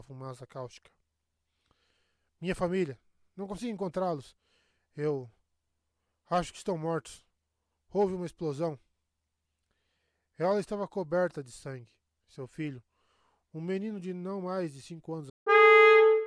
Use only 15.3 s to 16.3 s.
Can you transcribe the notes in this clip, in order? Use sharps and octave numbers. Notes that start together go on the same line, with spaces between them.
G#4 A4